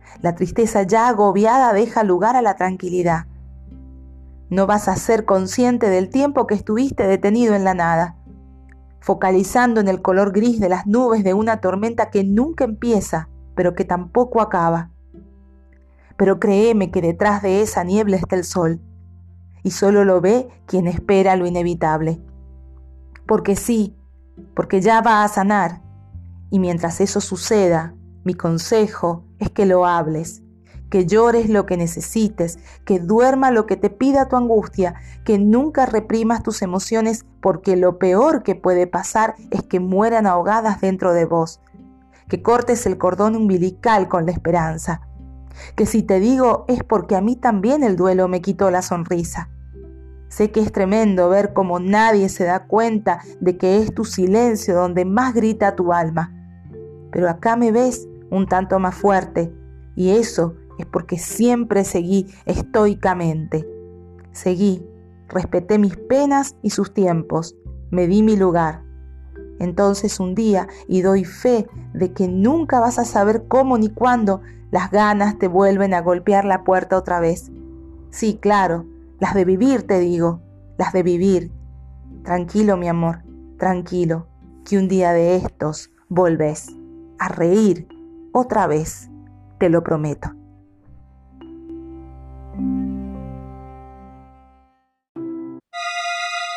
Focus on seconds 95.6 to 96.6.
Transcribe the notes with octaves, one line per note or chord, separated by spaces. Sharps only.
F5 D#6 B6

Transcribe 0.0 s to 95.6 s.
la tristeza ya agobiada deja lugar a la tranquilidad. No vas a ser consciente del tiempo que estuviste detenido en la nada, focalizando en el color gris de las nubes de una tormenta que nunca empieza, pero que tampoco acaba. Pero créeme que detrás de esa niebla está el sol, y solo lo ve quien espera lo inevitable. Porque sí, porque ya va a sanar, y mientras eso suceda, mi consejo es que lo hables, que llores lo que necesites, que duerma lo que te pida tu angustia, que nunca reprimas tus emociones porque lo peor que puede pasar es que mueran ahogadas dentro de vos, que cortes el cordón umbilical con la esperanza, que si te digo es porque a mí también el duelo me quitó la sonrisa. Sé que es tremendo ver cómo nadie se da cuenta de que es tu silencio donde más grita tu alma. Pero acá me ves un tanto más fuerte y eso es porque siempre seguí estoicamente. Seguí, respeté mis penas y sus tiempos, me di mi lugar. Entonces un día, y doy fe de que nunca vas a saber cómo ni cuándo, las ganas te vuelven a golpear la puerta otra vez. Sí, claro, las de vivir, te digo, las de vivir. Tranquilo, mi amor, tranquilo, que un día de estos volvés a reír otra vez, te lo prometo.